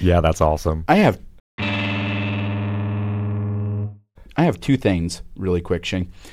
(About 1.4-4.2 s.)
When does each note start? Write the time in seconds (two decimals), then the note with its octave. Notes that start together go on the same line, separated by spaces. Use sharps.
1.59 G#2 D4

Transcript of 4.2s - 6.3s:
I have two things really quick, Shane.